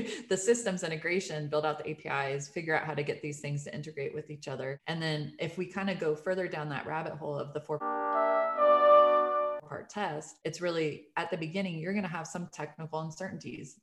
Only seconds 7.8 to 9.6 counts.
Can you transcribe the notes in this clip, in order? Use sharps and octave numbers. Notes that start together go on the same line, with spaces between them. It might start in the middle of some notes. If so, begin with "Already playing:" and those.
Already playing: A#3 D4 G4
E5
B3 D4 F#4 D5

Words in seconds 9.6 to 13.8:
part test it's really at the beginning you're going to have some technical uncertainties.